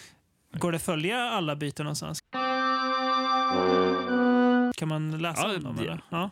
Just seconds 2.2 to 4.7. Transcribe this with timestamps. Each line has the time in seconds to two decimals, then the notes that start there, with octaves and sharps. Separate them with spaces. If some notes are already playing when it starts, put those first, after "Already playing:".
2.34 C4 D6
3.51 F#2
4.07 B3 F#6